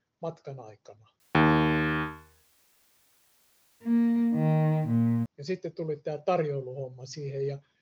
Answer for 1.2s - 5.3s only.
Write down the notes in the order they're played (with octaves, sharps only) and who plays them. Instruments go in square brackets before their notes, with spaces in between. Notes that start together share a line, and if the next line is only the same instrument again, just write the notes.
[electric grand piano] D#2
[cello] A#3
D#3
A#2